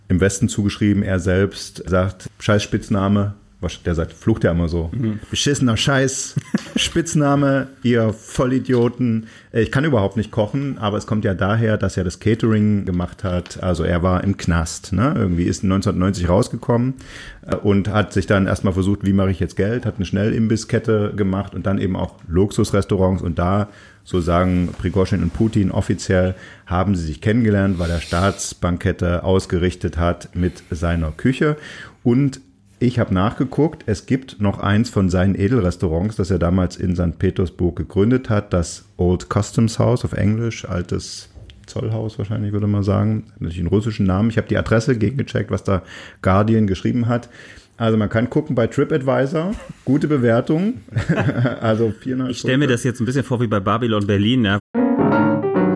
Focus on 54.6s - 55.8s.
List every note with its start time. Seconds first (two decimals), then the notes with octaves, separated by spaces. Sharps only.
54.74 A#3 B3 C#4
54.97 G#1 C#3 A5
55.11 A2 D3 D#3 C#5 A#5 F6
55.43 G4
55.54 G2 D#3 F#3 G3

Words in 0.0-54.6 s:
im Westen zugeschrieben, er selbst sagt, scheiß Spitzname, der sagt, flucht ja immer so, beschissener Scheiß, Spitzname, ihr Vollidioten. Äh, Ich kann überhaupt nicht kochen, aber es kommt ja daher, dass er das Catering gemacht hat. Also er war im Knast, ne? Irgendwie ist 1990 rausgekommen äh, und hat sich dann erstmal versucht, wie mache ich jetzt Geld, hat eine Schnellimbisskette gemacht und dann eben auch Luxusrestaurants und da, so sagen Prigozhin und Putin offiziell, haben sie sich kennengelernt, weil er Staatsbankette ausgerichtet hat mit seiner Küche und ich habe nachgeguckt, es gibt noch eins von seinen Edelrestaurants, das er damals in St. Petersburg gegründet hat, das Old Customs House auf Englisch, altes Zollhaus wahrscheinlich würde man sagen, natürlich einen russischen Namen. Ich habe die Adresse gegengecheckt, was da Guardian geschrieben hat. Also man kann gucken bei TripAdvisor, gute Bewertung, also viereinhalb Ich stelle mir das jetzt ein bisschen vor wie bei Babylon Berlin, ja,